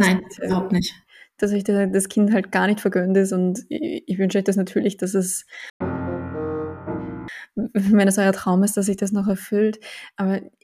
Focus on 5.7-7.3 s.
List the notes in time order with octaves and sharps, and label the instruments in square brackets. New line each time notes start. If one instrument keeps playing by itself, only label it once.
[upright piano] F#1 F2 C3 [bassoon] F#3
[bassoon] F3
D#3
[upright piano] C2 A#2 F3 A#3 D#4